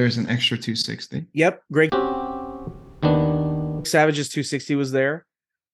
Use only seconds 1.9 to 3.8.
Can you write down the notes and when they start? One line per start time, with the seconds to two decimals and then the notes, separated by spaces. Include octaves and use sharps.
1.92 C4 C#4 F#4 G4
3.03 D#2 D#3 B3 D4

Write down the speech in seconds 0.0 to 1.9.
There's an extra 260. Yep, Greg